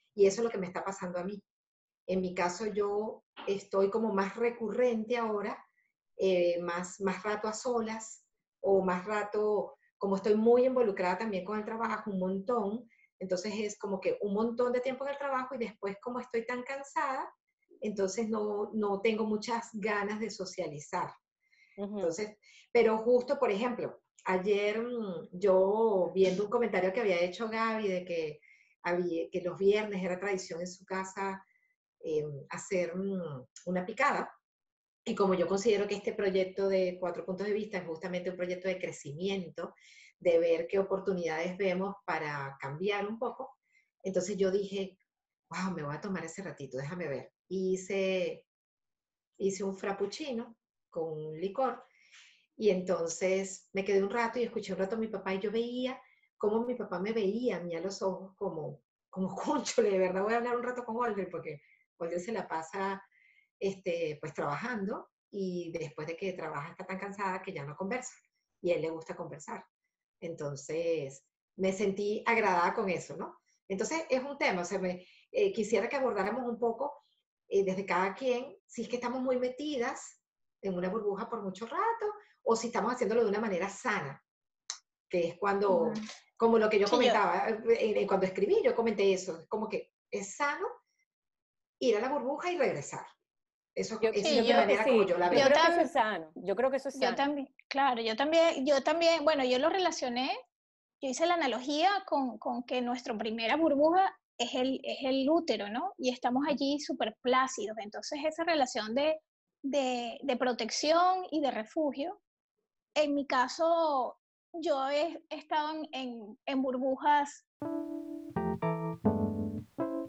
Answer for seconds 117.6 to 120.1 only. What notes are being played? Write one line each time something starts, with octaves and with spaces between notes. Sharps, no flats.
D4 E4
E2 F3 A3 G4 A#5
E3 E4 A4 A#5 D6
E2 G2 G#3 A3 B3 D4
C#4 E4 C5